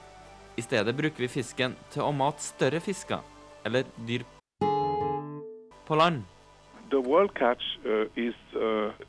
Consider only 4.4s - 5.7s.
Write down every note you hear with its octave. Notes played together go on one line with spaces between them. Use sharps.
D3 G#4
E2
D3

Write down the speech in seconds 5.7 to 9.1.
på land. The world catch uh, is uh,